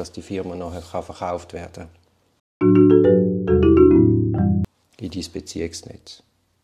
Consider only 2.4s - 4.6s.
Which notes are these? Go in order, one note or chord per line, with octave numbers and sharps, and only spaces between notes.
A2 F#3 D4 F#4
D4 F#4
F#4 A4
G2 F#3 G4 B4
E2 C3 G3 F#4 A4
E4 G4
D4 F#4
A2 F#3 C4 E4
F#2 E3 G3